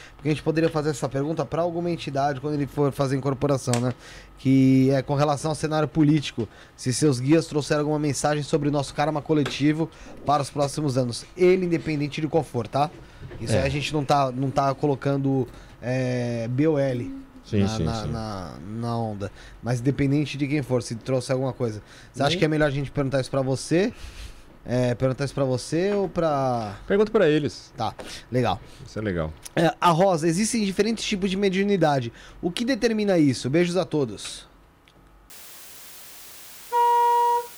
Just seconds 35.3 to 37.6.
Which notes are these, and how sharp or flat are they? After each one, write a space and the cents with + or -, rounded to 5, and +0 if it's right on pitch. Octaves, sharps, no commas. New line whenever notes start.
A#4 +40